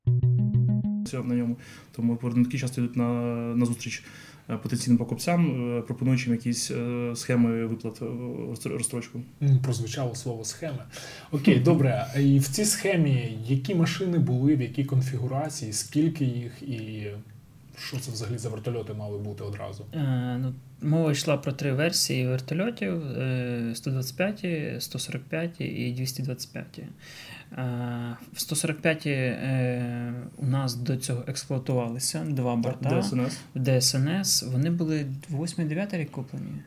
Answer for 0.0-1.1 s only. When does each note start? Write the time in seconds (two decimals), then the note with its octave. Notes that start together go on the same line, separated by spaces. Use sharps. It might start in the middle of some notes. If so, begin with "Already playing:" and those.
0.07 B2
0.23 B2
0.39 G#3
0.54 B2
0.69 G#3
0.84 G#3